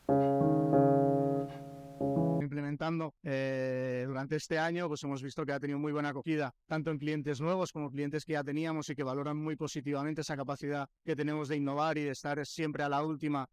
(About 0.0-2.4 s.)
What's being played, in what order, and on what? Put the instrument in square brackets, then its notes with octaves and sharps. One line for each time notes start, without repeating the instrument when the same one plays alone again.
[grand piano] C#3
D#3
C#3
C#3
E3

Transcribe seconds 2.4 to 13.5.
implementando eh, durante este año, pues hemos visto que ha tenido muy buena acogida, tanto en clientes nuevos como clientes que ya teníamos y que valoran muy positivamente esa capacidad que tenemos de innovar y de estar siempre a la última